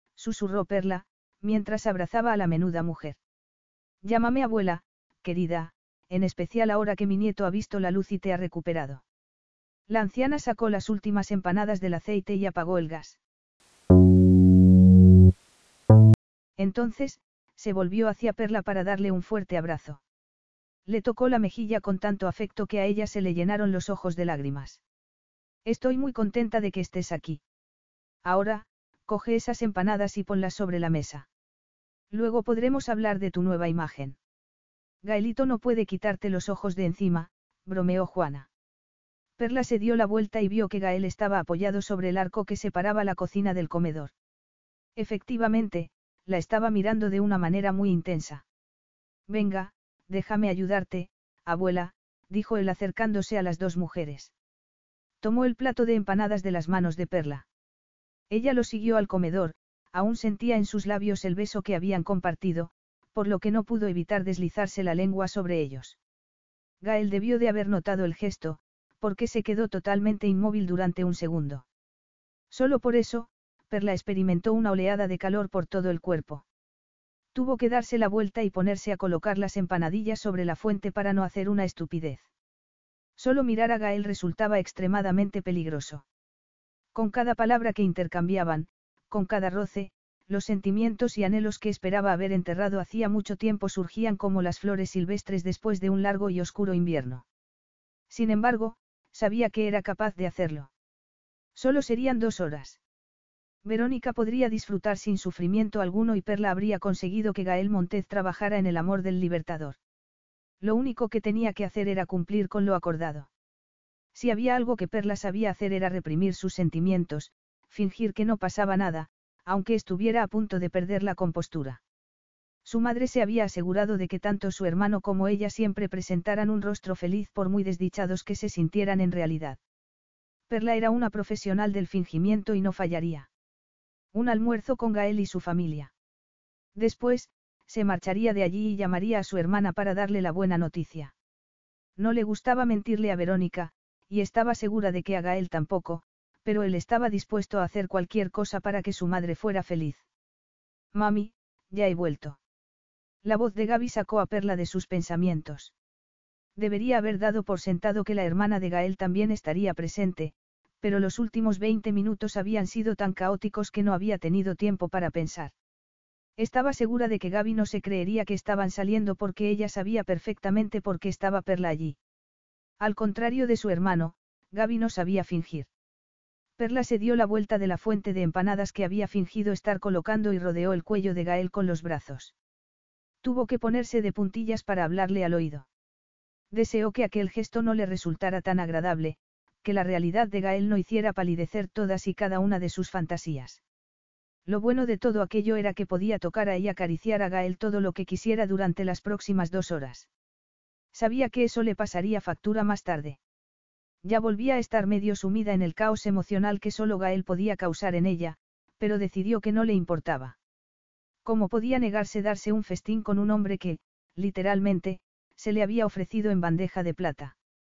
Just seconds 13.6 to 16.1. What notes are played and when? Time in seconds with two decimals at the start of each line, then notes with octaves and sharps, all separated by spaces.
13.90 F#2
15.90 A2